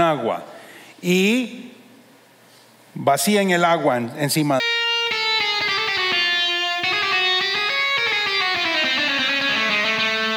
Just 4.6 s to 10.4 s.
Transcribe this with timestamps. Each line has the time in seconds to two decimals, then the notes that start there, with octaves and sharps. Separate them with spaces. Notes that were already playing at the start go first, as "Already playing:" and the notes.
Already playing: A#4
5.12 A4
5.41 G#4
5.62 G#4
5.69 G4
5.79 A4
5.88 G4
5.98 F#4
6.12 F4
6.84 F#4
6.93 G#4
7.03 G4
7.13 F#4
7.41 G4
7.55 G#4
7.70 C#5
7.98 A#4
8.07 A4
8.13 G#4
8.27 G4
8.42 F#4
8.56 F4
8.66 E4
8.74 D#4
8.85 C4
8.99 D4
9.09 C#4
9.19 C4
9.29 C#4
9.41 C#4
9.49 G#3
9.56 A3
9.70 G#3
9.85 A3
9.99 A3